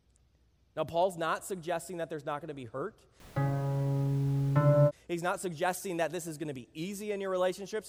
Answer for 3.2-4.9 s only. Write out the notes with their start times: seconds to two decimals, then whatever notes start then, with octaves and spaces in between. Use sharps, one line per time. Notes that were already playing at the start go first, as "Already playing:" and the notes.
3.36 C#3
4.56 D3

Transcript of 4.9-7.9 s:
He's not suggesting that this is going to be easy in your relationships.